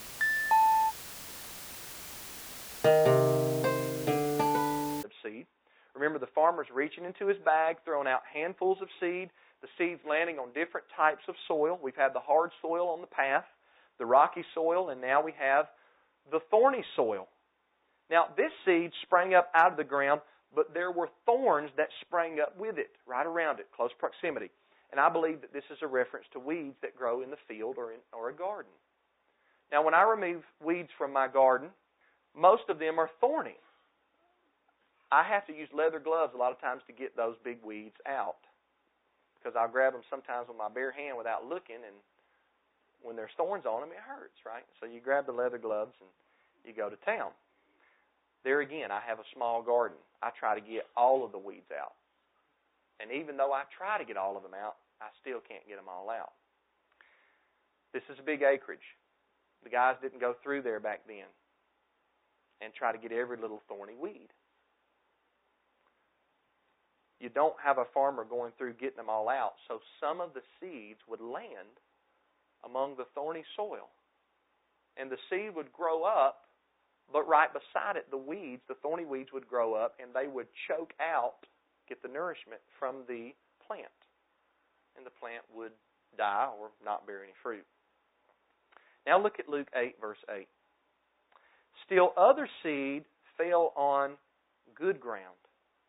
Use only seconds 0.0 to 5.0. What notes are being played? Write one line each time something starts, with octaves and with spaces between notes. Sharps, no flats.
A6
A5
D#3
C3
C5
D3
D4
B4